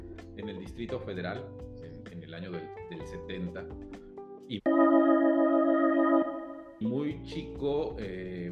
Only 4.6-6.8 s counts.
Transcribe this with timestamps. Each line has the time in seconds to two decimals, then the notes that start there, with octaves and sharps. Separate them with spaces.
4.66 C#4 E4 D#5